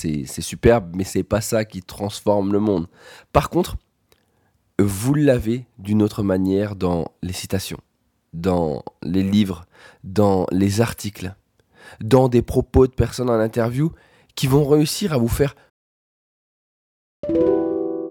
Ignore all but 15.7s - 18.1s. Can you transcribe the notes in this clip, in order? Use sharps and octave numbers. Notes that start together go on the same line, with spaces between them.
D5
E4
B4
F#4
G4